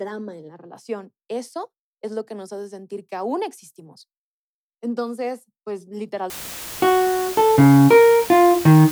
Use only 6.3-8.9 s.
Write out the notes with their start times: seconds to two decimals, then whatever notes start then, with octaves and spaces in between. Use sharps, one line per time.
6.82 F#4
7.37 A4
7.58 C#3
7.91 A#4
8.30 F4
8.65 D#3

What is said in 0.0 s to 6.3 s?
drama en la relación. Eso es lo que nos hace sentir que aún existimos. Entonces, pues literal